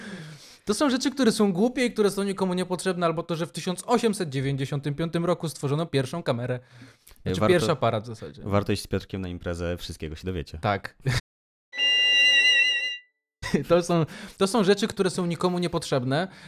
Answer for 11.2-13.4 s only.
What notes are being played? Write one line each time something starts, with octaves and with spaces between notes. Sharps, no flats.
B6 F7